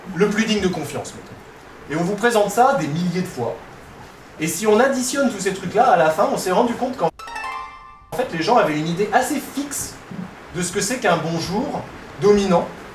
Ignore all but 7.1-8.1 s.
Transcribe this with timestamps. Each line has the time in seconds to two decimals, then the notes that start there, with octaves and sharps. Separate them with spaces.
7.19 E6
7.27 A#5
7.35 A5
7.44 C6
7.52 D6